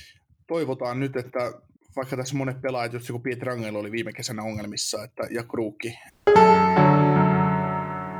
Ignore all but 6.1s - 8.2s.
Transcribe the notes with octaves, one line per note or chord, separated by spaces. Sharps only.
G#4
F#2 A4
D3 F#3
F#2